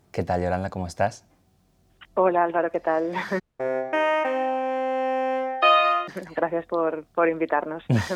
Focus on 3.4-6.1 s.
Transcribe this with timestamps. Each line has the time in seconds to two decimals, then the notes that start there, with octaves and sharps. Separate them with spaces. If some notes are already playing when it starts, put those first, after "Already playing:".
3.59 C3
3.93 D#4
4.25 C4
5.63 F4 D#5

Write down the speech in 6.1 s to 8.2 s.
Gracias por, por invitarnos.